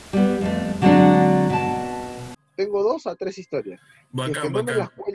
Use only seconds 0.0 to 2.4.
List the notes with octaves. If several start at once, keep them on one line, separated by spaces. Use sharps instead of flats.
G3 B3
F2 A3
D3 F#3 G#3 A3 C4 D4
B2 A5